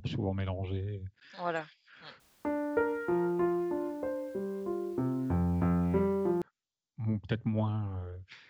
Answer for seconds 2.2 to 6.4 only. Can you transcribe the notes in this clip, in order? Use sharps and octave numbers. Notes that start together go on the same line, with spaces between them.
D4
A#4
F3
F4
D4
C5
G3
F4
C3
F2
F2
G3
F3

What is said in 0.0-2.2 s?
souvent mélangées. Voilà.